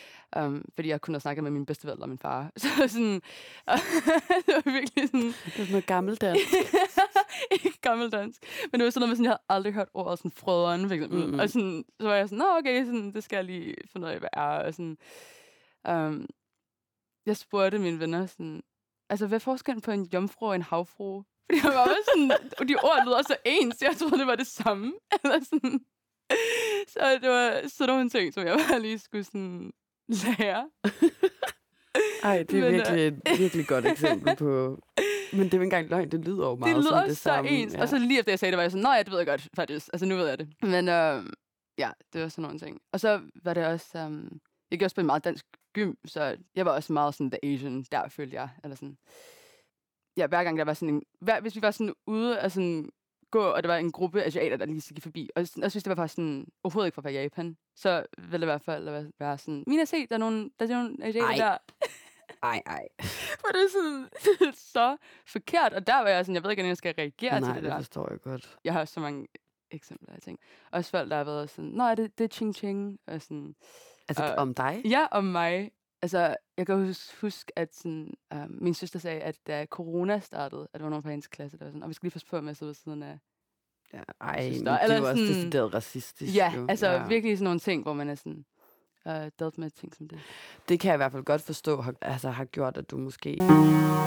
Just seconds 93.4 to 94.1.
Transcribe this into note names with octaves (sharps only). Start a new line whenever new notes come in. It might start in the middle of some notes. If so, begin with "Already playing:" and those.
Already playing: F#3 F#4
D#3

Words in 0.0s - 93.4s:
Um, fordi jeg kun havde snakket med min bedsteforældre og min far. Så sådan, det var virkelig sådan, Det er sådan noget gammeldansk. ikke gammeldansk. Men det var sådan noget med, sådan, jeg havde aldrig hørt ordet sådan frøderen, for eksempel. Mm. Mm. Og sådan, så var jeg sådan, nå okay, sådan, det skal jeg lige finde ud af, hvad er. Og sådan, um, jeg spurgte mine venner sådan, altså hvad er forskellen på en jomfru og en havfru? Fordi jeg var bare sådan, og de ord lyder så ens, jeg troede, det var det samme. Eller sådan. Så det var sådan nogle ting, som jeg bare lige skulle sådan lære. Ej, det er Men, øh, virkelig et virkelig godt eksempel på... Men det er jo ikke engang løgn, det lyder jo meget det som lyder det så samme. ens. Ja. Og så lige efter jeg sagde det, var jeg sådan, nej, ja, det ved jeg godt, faktisk. Altså, nu ved jeg det. Men øh, ja, det var sådan nogle ting. Og så var det også, um, jeg gik også på en meget dansk gym, så jeg var også meget sådan the Asian, der følte jeg. Eller sådan. Ja, hver gang der var sådan en, hver, hvis vi var sådan ude og sådan gå, og der var en gruppe asiater, der lige gik forbi, og jeg synes, det var faktisk sådan, overhovedet ikke fra Japan, så ville det i hvert fald være, være sådan, Mina, se, der er nogle, der er nogle asiater Ej. der. Ej, ej. For det er sådan, så forkert, og der var jeg sådan, jeg ved ikke, hvordan jeg skal reagere Nej, til det det der. forstår jeg godt. Jeg har så mange eksempler af ting. Også folk, der har været sådan, nej, det, det er ching ching. Og sådan, Altså, Øh, om dig? ja, om mig. Altså, jeg kan huske, huske at sådan, uh, min søster sagde, at da corona startede, at der var nogen fra hendes klasse, der var sådan, og vi skal lige passe på med at sidde ved siden af. Ja, ej, men der- det eller jo også sådan- decideret racistisk. Ja, jo. altså ja. virkelig sådan nogle ting, hvor man er sådan, uh, delt med ting som det. Det kan jeg i hvert fald godt forstå, har, altså, har gjort, at du måske